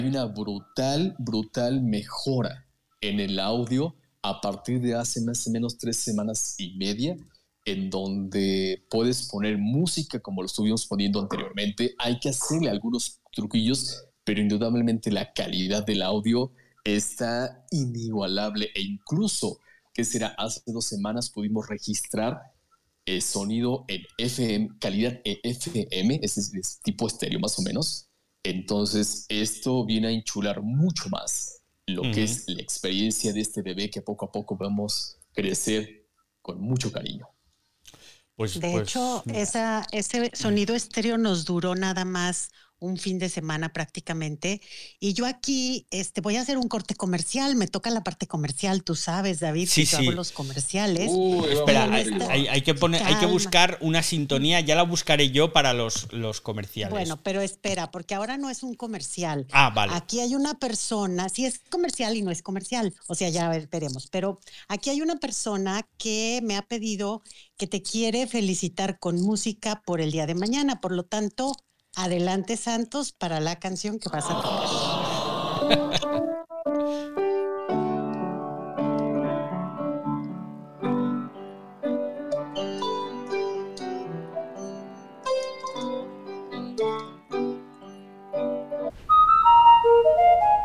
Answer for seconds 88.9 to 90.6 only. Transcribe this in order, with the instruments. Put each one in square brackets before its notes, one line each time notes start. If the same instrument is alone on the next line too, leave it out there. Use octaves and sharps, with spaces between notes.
[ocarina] D#6
E6
A#5
A#5
A#4
D#5
F5
G#5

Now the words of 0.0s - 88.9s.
una brutal, brutal mejora en el audio a partir de hace más o menos tres semanas y media, en donde puedes poner música como lo estuvimos poniendo anteriormente. Hay que hacerle algunos truquillos, pero indudablemente la calidad del audio está inigualable e incluso, que será hace dos semanas pudimos registrar el sonido en FM, calidad FM, ese es tipo estéreo más o menos. Entonces, esto viene a enchular mucho más lo que es la experiencia de este bebé que poco a poco vemos crecer con mucho cariño. Pues, de pues, hecho, esa, ese sonido estéreo nos duró nada más un fin de semana prácticamente. Y yo aquí este, voy a hacer un corte comercial, me toca la parte comercial, tú sabes, David, sí, yo hago los comerciales. espera, hay, que poner, hay que buscar una sintonía, ya la buscaré yo para los, los comerciales. Bueno, pero espera, porque ahora no es un comercial. Ah, vale. Aquí hay una persona, sí es comercial y no es comercial, o sea, ya veremos, pero aquí hay una persona que me ha pedido que te quiere felicitar con música por el día de mañana, por lo tanto, Adelante Santos para la canción que vas a tocar.